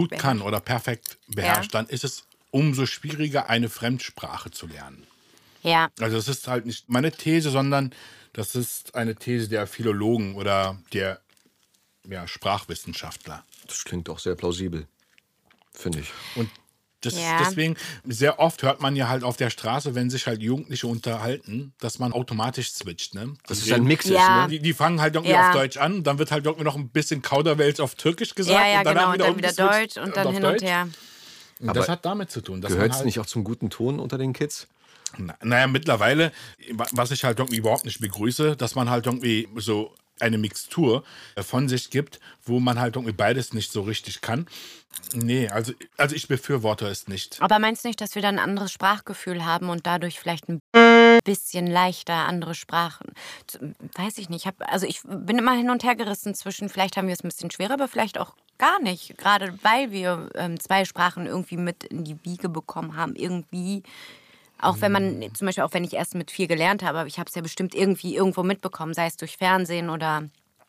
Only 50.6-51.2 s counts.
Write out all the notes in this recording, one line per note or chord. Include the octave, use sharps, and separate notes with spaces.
A#3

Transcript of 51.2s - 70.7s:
bisschen leichter andere Sprachen? Weiß ich nicht. Ich hab, also ich bin immer hin und her gerissen zwischen, vielleicht haben wir es ein bisschen schwerer, aber vielleicht auch gar nicht. Gerade weil wir ähm, zwei Sprachen irgendwie mit in die Wiege bekommen haben, irgendwie. Auch wenn man, zum Beispiel auch wenn ich erst mit vier gelernt habe, aber ich habe es ja bestimmt irgendwie irgendwo mitbekommen, sei es durch Fernsehen oder